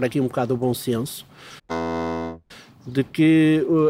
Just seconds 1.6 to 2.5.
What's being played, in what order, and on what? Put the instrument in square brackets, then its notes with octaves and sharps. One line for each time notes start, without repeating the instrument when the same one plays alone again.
[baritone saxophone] E2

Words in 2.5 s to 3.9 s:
de que uh,